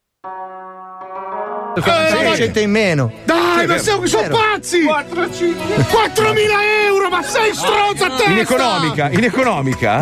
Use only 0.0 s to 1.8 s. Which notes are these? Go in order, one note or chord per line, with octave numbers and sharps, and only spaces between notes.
F#3
F#3
F#3
G#3
A#3